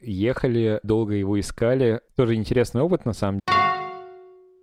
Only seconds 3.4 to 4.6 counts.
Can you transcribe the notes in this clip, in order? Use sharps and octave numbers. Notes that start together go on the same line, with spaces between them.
F#4 F5